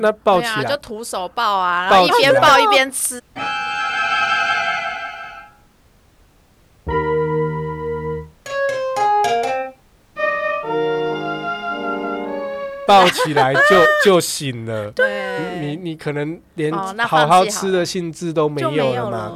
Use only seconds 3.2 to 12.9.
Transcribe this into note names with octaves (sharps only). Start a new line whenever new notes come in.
F5 G5 G#5 E6 F#6 G6
D#2 A#4 B5
C#5
C5
G#4
A#3
C4
D5 D#5
D#3 F#3 A#4 F5
G#3
G3 A#3 D4
C#5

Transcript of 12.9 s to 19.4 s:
抱起来就就醒了。对，你你可能连好好吃的兴致都没有了嘛？